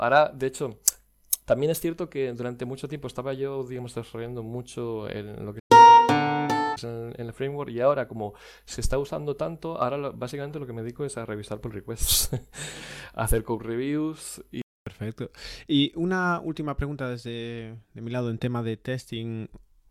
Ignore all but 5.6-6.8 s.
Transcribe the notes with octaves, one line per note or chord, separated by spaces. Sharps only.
A#4
D3
A4